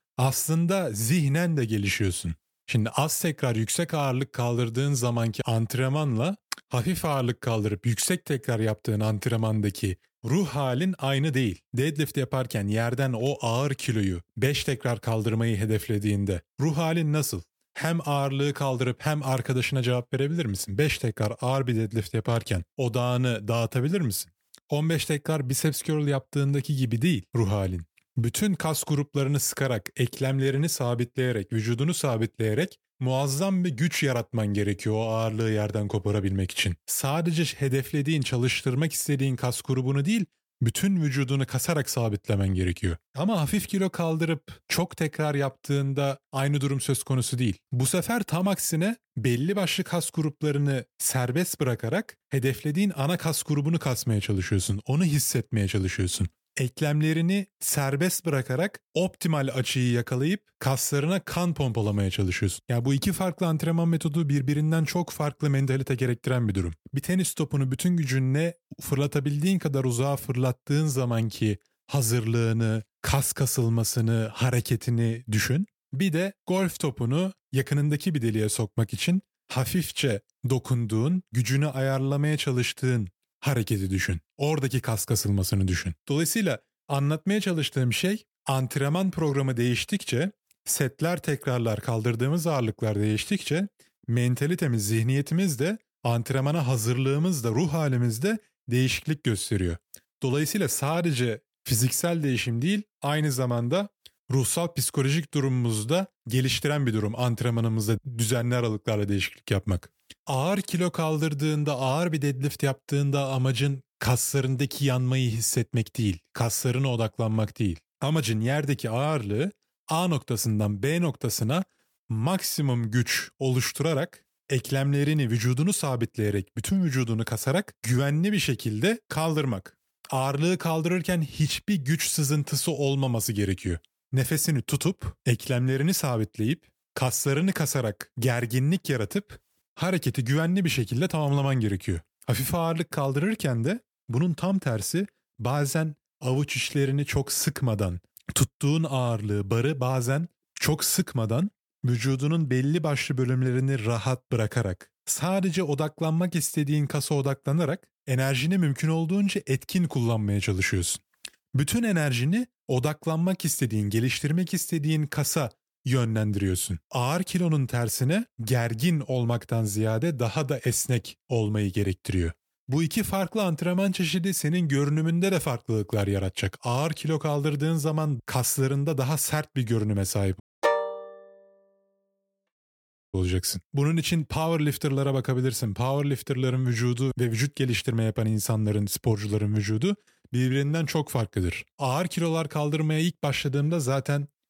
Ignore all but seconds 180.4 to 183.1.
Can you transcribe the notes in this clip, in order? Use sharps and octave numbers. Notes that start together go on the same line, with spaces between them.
G3 A#4 D5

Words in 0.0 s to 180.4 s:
aslında zihnen de gelişiyorsun. Şimdi az tekrar yüksek ağırlık kaldırdığın zamanki antrenmanla hafif ağırlık kaldırıp yüksek tekrar yaptığın antrenmandaki ruh halin aynı değil. Deadlift yaparken yerden o ağır kiloyu 5 tekrar kaldırmayı hedeflediğinde ruh halin nasıl? Hem ağırlığı kaldırıp hem arkadaşına cevap verebilir misin? 5 tekrar ağır bir deadlift yaparken odağını dağıtabilir misin? 15 tekrar biceps curl yaptığındaki gibi değil ruh halin. Bütün kas gruplarını sıkarak, eklemlerini sabitleyerek, vücudunu sabitleyerek muazzam bir güç yaratman gerekiyor o ağırlığı yerden koparabilmek için. Sadece hedeflediğin, çalıştırmak istediğin kas grubunu değil, bütün vücudunu kasarak sabitlemen gerekiyor. Ama hafif kilo kaldırıp çok tekrar yaptığında aynı durum söz konusu değil. Bu sefer tam aksine belli başlı kas gruplarını serbest bırakarak hedeflediğin ana kas grubunu kasmaya çalışıyorsun. Onu hissetmeye çalışıyorsun eklemlerini serbest bırakarak optimal açıyı yakalayıp kaslarına kan pompalamaya çalışıyorsun. Yani bu iki farklı antrenman metodu birbirinden çok farklı mentalite gerektiren bir durum. Bir tenis topunu bütün gücünle fırlatabildiğin kadar uzağa fırlattığın zamanki hazırlığını, kas kasılmasını, hareketini düşün. Bir de golf topunu yakınındaki bir deliğe sokmak için hafifçe dokunduğun, gücünü ayarlamaya çalıştığın hareketi düşün. Oradaki kas kasılmasını düşün. Dolayısıyla anlatmaya çalıştığım şey antrenman programı değiştikçe, setler tekrarlar kaldırdığımız ağırlıklar değiştikçe mentalitemiz, zihniyetimiz de antrenmana hazırlığımız da ruh halimizde değişiklik gösteriyor. Dolayısıyla sadece fiziksel değişim değil, aynı zamanda ruhsal psikolojik durumumuzda geliştiren bir durum antrenmanımızda düzenli aralıklarla değişiklik yapmak. Ağır kilo kaldırdığında, ağır bir deadlift yaptığında amacın kaslarındaki yanmayı hissetmek değil, kaslarına odaklanmak değil. Amacın yerdeki ağırlığı A noktasından B noktasına maksimum güç oluşturarak eklemlerini, vücudunu sabitleyerek, bütün vücudunu kasarak güvenli bir şekilde kaldırmak. Ağırlığı kaldırırken hiçbir güç sızıntısı olmaması gerekiyor. Nefesini tutup, eklemlerini sabitleyip, kaslarını kasarak gerginlik yaratıp hareketi güvenli bir şekilde tamamlaman gerekiyor. Hafif ağırlık kaldırırken de bunun tam tersi bazen avuç içlerini çok sıkmadan, tuttuğun ağırlığı, barı bazen çok sıkmadan vücudunun belli başlı bölümlerini rahat bırakarak, sadece odaklanmak istediğin kasa odaklanarak enerjini mümkün olduğunca etkin kullanmaya çalışıyorsun. Bütün enerjini odaklanmak istediğin, geliştirmek istediğin kasa yönlendiriyorsun. Ağır kilonun tersine gergin olmaktan ziyade daha da esnek olmayı gerektiriyor. Bu iki farklı antrenman çeşidi senin görünümünde de farklılıklar yaratacak. Ağır kilo kaldırdığın zaman kaslarında daha sert bir görünüme sahip